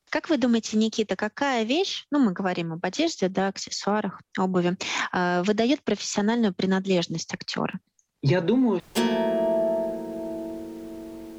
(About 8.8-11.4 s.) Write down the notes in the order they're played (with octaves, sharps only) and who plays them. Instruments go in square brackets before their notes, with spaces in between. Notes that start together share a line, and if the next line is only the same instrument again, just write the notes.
[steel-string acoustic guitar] F3 F#3 A3 A#3 E4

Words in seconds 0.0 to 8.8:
Как вы думаете, Никита, какая вещь, ну мы говорим об одежде, да, аксессуарах, обуви, э, выдает профессиональную принадлежность актера? Я думаю,